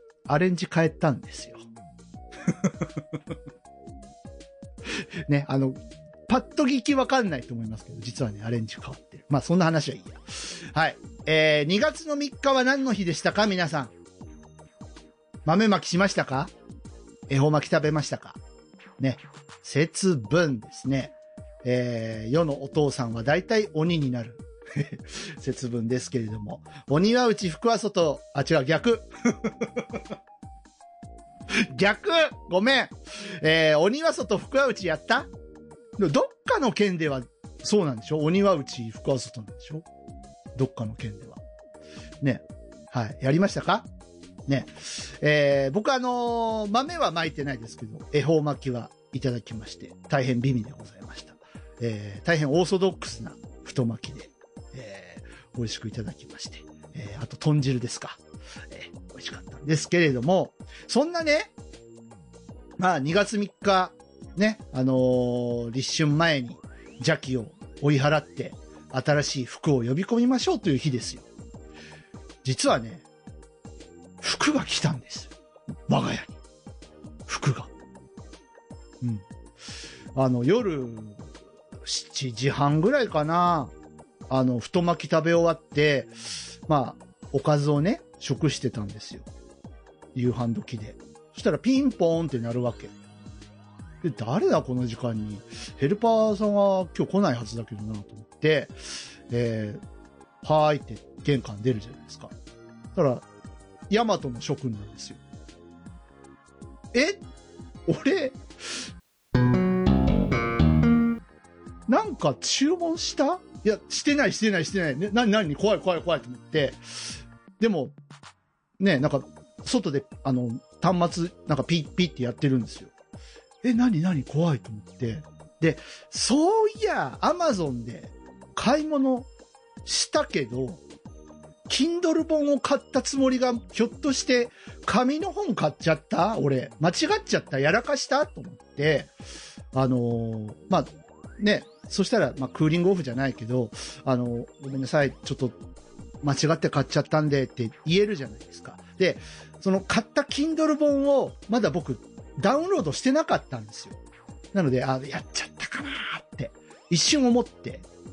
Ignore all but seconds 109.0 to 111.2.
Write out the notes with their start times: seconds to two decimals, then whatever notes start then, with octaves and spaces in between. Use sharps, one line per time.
109.35 B2
109.54 F#3
109.86 C2
110.07 F#1
110.32 A#2
110.59 D#2
110.83 A#3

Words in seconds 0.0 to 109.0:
アレンジ変えたんですよ。ね、あの、パッと聞きわかんないと思いますけど、実はね、アレンジ変わってる。まあ、そんな話はいいや。はい。えー、2月の3日は何の日でしたか？皆さん。豆まきしましたか？恵方巻き食べましたか？ね。節分ですね。えー、世のお父さんは大体鬼になる。節分ですけれども。鬼は内、福は外。あ、違う、逆。逆？ごめん。えー、鬼は外、福は内やった？どっかの県ではそうなんでしょ？鬼は内、福は外なんでしょ？どっかの県では。ね。はい。やりましたか？ね。えー、僕あのー豆は巻いてないですけど、恵方巻きはいただきまして、大変美味でございました。えー、大変オーソドックスな太巻きで、えー、美味しくいただきまして、えー、あと豚汁ですか。えー、美味しかったんですけれども、そんなね、まあ2月3日、ね、あのー立春前に邪気を追い払って、新しい服を呼び込みましょうという日ですよ。実はね、服が来たんです。我が家に。服が。うん。あの、夜、7時半ぐらいかな。あの、太巻き食べ終わって、まあ、おかずをね、食してたんですよ。夕飯時で。そしたらピンポーンってなるわけ。で、誰だこの時間に。ヘルパーさんは今日来ないはずだけどなと思って、えー、はーいって玄関出るじゃないですか。だから、ヤマトの諸君なんですよ。え？俺、